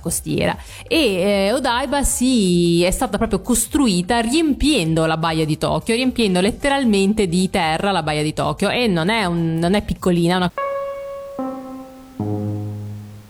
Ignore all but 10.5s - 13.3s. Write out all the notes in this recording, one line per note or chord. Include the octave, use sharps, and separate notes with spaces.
C#5
C4
G#2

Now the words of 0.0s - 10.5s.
costiera e eh, Odaiba si è stata proprio costruita riempiendo la baia di Tokyo, riempiendo letteralmente di terra la baia di Tokyo e non è, un, non è piccolina, è una